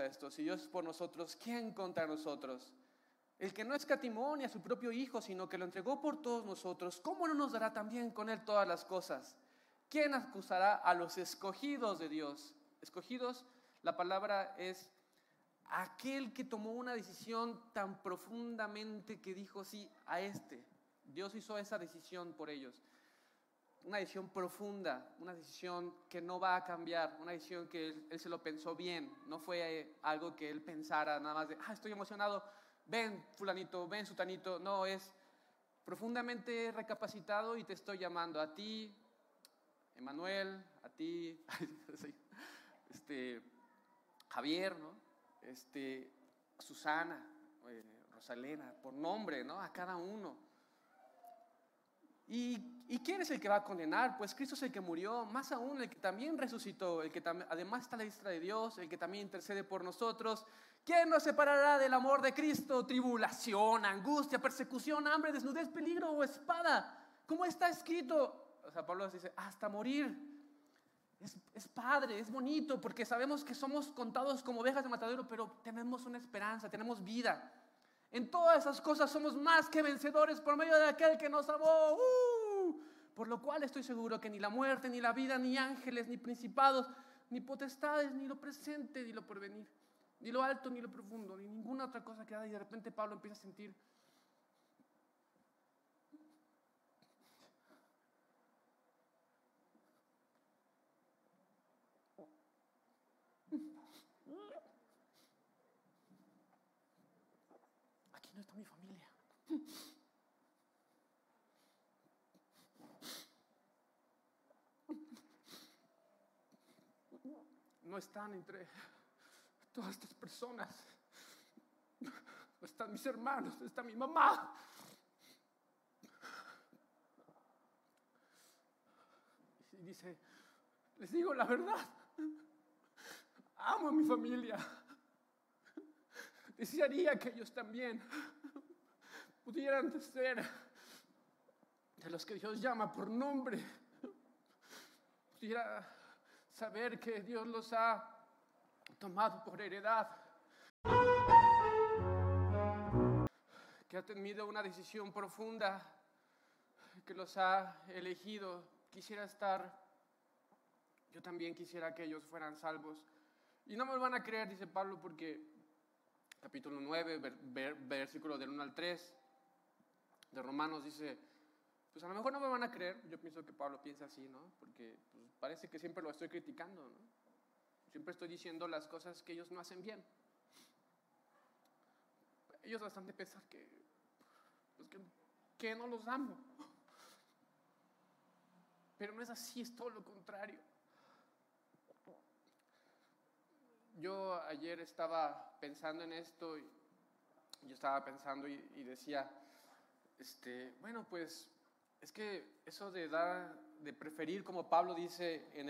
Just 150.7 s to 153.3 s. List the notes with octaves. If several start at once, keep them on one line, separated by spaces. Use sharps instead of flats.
B4
A#5
A4
F#2
G#3
B1